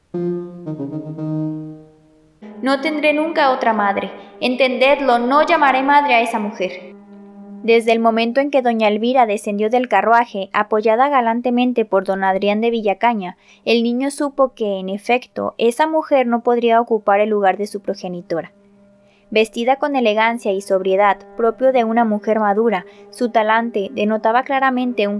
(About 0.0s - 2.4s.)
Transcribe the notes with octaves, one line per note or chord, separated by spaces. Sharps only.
F3
D#3
C#3
D#3
D#3
D#3